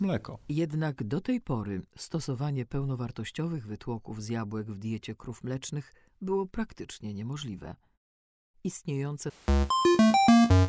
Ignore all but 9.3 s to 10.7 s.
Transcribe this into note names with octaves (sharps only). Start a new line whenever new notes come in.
C#2
C6
F4
A3
G5
A#3
F#2